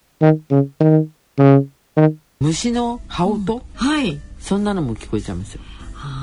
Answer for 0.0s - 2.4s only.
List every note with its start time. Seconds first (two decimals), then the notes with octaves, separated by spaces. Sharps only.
0.22 D#3
0.51 C#3
0.80 D#3
1.38 C#3
1.97 D#3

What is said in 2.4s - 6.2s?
虫の羽音、うん、はい。そんなのも聞こえちゃいますよ。